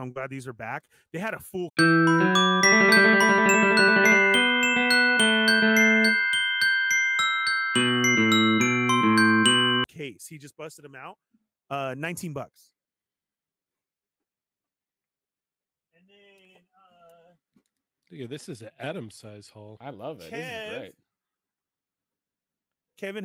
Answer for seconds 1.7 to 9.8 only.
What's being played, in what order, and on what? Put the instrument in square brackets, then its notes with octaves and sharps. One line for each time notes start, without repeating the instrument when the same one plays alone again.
[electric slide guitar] E3 [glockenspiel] G6
[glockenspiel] B5
[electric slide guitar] F#3
[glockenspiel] D6
[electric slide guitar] G3 [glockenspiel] B6
[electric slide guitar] A3
G3
A3
[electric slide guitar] G3 [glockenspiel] G6
[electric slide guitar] A3
G3
[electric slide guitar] A3 [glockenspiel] B5
[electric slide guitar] G3
A3
G3
[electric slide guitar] A3 [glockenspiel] E7
[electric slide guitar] G3
A3
[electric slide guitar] G3 [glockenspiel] F#6
[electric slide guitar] A3
G3
[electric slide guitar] A3 [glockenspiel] C7
[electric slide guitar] G3
[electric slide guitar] B3 [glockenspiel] G7
[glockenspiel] E7
[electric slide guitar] B3
[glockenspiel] F#6
[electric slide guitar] A3 [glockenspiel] G7
[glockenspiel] G6
[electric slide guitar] A3
[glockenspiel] C7
G6
G7
G6
C7
E6
G6
[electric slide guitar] B2 [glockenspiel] F#7
[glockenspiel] C7
[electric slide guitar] A2
[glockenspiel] E6
[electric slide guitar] B2 [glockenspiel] D7
[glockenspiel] C6
[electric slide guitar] A2
[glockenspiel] G6
[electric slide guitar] B2 [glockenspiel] F#7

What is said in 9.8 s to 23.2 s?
case. He just busted them out. Uh, 19 bucks. And then uh Yeah, this is an Adam size haul. I love it. This is great. Kevin